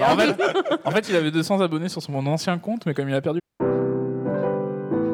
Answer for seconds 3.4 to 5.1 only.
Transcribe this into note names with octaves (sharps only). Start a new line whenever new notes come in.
C3 E3 G3 B3 G4
D3 G3 B3 B4
C5
G4 B4
A2 E3 B3